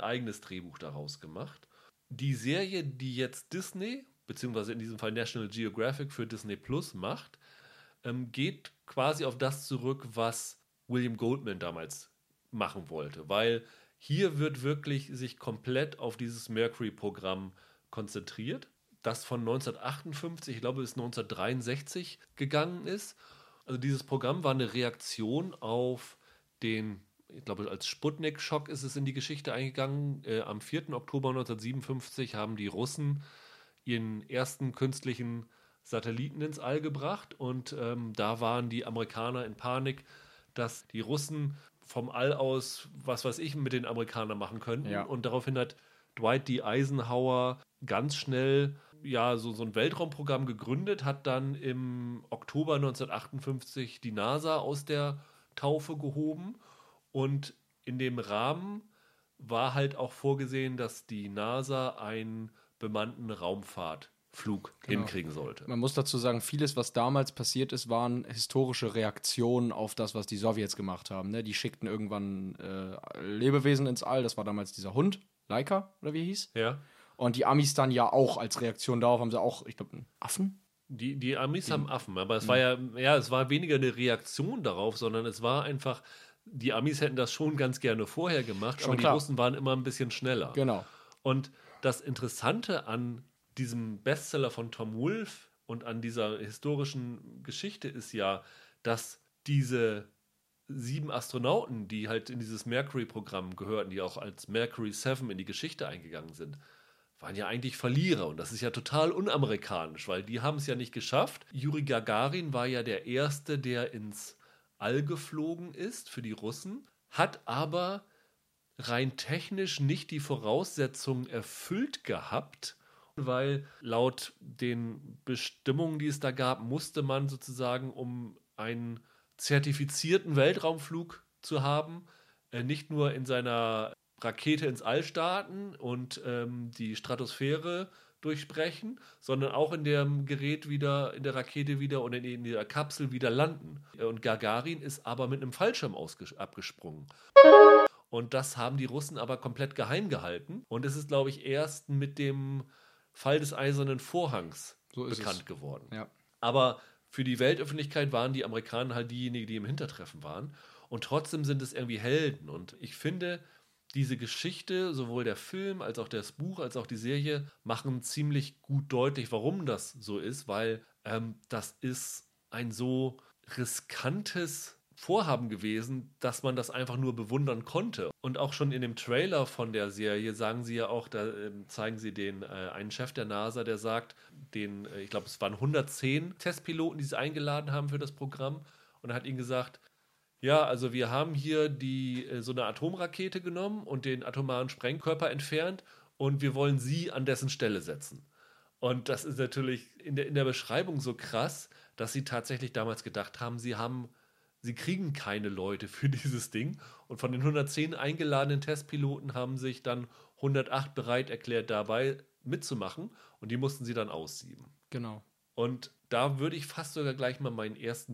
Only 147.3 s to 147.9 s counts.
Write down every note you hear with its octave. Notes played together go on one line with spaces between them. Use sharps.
C#5
D#4
G#4